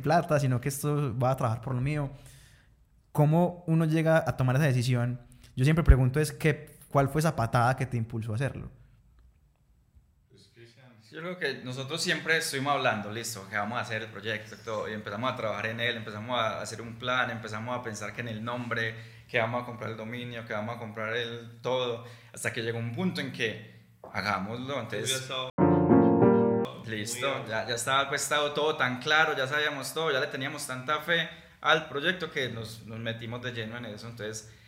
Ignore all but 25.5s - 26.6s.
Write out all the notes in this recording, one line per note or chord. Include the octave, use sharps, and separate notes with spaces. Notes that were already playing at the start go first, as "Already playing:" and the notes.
F#2 D3 F3
A2 F3 A#3 C#4
A#2 G3 A#3